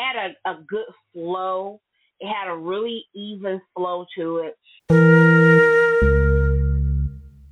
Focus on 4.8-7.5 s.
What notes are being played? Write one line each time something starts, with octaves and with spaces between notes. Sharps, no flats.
E3 A#4
C#2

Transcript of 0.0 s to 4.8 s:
had a, a good flow. It had a really even flow to it,